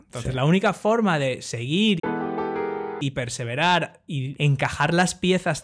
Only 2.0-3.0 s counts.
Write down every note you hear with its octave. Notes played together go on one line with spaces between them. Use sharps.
E3 G#3 B3 A4 B4
G4
G4 A4
G#4 A#4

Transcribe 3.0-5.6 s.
y perseverar y encajar las piezas